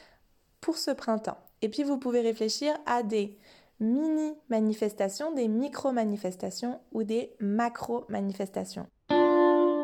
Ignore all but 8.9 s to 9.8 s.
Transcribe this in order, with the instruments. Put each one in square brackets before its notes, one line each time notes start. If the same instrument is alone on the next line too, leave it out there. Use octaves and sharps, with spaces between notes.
[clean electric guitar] D4 [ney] F4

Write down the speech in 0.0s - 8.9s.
pour ce printemps. Et puis vous pouvez réfléchir à des mini-manifestations, des micro-manifestations ou des macro-manifestations.